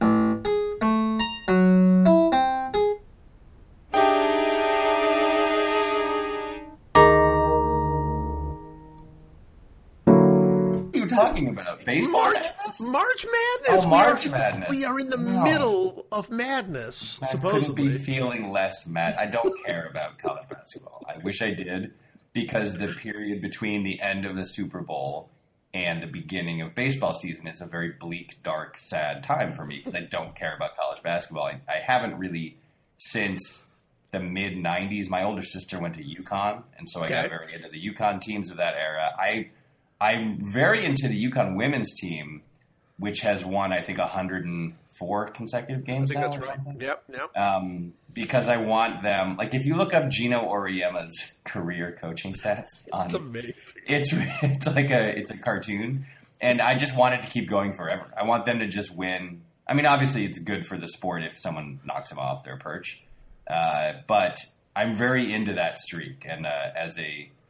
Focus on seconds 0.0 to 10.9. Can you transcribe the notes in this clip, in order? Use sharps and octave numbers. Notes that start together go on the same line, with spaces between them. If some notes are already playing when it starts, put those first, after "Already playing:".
A1
G#4
A3
A#5
F#3
E4
C4
G#4
D4 D#4 G4 G#4 E5 G5
D2 D#3 G#4 A#5 D6
D3 F#3 A#3 E4 F#4